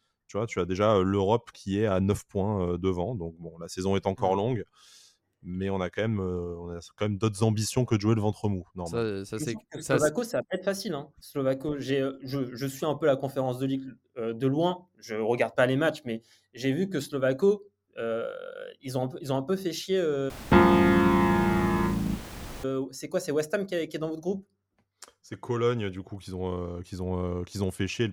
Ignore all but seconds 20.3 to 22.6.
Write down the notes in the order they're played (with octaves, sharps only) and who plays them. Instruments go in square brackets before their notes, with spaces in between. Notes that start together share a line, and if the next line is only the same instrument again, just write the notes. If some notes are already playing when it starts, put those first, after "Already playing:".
[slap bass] A1 G3 A3 [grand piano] F#2 F3